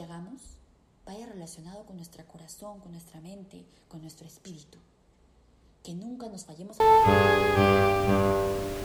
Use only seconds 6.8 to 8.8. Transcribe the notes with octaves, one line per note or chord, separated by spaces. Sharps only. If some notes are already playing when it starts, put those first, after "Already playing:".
Already playing: A4
G2 G#4
G2 G4
G2